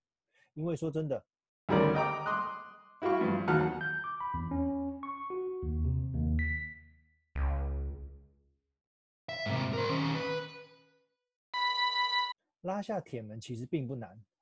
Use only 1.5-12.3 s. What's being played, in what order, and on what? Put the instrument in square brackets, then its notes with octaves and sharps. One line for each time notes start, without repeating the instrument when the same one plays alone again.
[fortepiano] D2 D#3 G3 C#4 A#4 D5
D#5 G5 A#5 D6
C6 D6 D#6 F#6
E4 F#4 G4 F5 C#6
G2 F3
D#2 F#3 D#4 F#5 A5 F6
[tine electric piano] G6
D6
B5
E2
C#4
C#6
F#4
D#2
C3
D#2
B6
[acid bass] C#2
[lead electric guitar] E5
G#2 C3
A#4 C5
D#3 C#4
B4
[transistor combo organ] B5